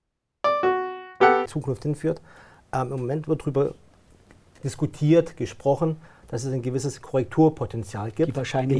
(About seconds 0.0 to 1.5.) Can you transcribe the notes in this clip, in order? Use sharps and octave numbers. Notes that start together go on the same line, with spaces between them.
D5
F#4
B3 G4 A4 F#5